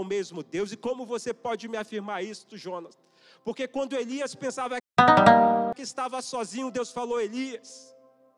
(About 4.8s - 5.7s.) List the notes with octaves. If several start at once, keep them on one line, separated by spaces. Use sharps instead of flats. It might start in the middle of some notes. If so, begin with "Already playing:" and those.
B3
D#4
G3
A#3